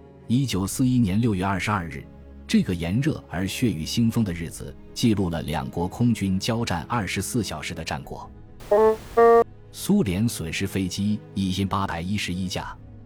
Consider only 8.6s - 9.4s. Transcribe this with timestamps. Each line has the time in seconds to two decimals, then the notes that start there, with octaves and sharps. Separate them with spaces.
8.71 G#3
8.77 A3
9.17 A#3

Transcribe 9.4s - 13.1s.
苏联损失飞机一千八百一十一架。